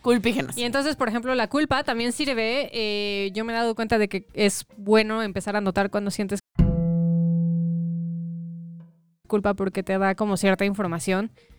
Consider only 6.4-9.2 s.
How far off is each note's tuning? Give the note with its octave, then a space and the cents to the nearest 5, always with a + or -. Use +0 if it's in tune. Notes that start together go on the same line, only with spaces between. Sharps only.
E3 +35